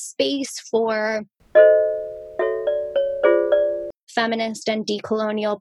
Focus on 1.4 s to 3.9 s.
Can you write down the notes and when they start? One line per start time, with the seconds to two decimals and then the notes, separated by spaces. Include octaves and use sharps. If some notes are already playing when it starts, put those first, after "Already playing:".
1.55 F#4 A4 C5 D#5
2.39 F#4 A4 C#5 E5
2.67 D5
2.96 C#5
3.23 F4 G#4 C5 D5
3.52 D5